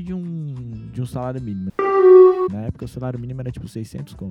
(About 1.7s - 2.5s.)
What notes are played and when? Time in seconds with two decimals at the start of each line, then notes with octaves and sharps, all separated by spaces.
1.79 G4
1.99 F#4